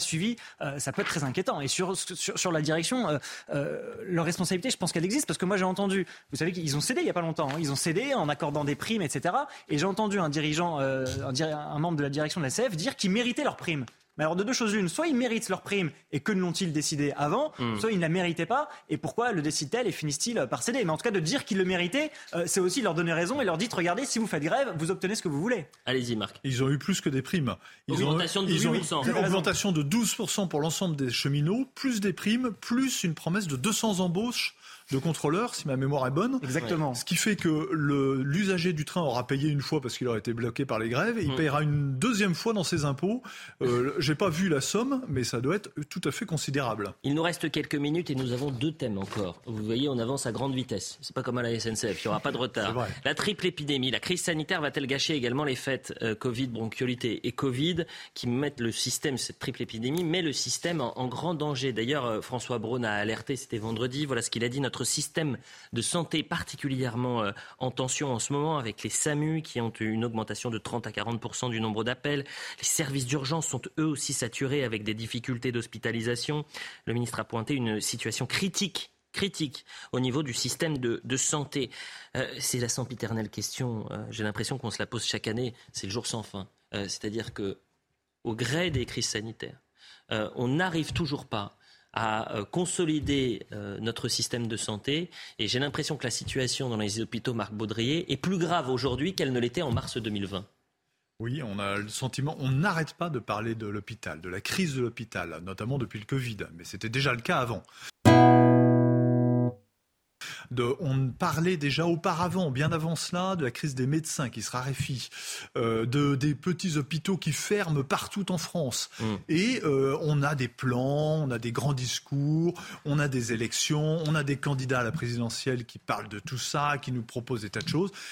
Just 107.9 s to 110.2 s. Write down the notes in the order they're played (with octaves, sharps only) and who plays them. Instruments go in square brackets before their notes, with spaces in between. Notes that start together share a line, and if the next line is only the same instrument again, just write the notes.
[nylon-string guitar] B2 E4